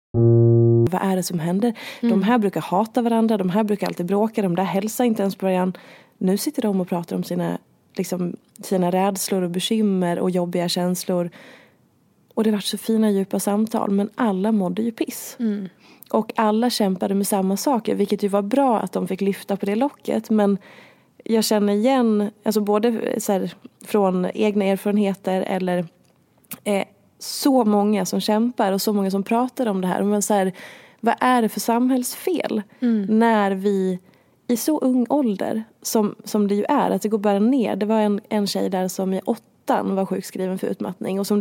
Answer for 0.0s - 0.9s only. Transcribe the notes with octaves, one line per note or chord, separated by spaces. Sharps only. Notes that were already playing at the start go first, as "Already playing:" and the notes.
A#2